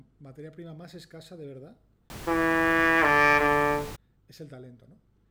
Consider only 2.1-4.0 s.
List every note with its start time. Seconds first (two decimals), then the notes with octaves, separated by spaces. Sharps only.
2.28 E3
3.03 D3
3.40 D3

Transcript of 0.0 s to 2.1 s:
materia prima más escasa de verdad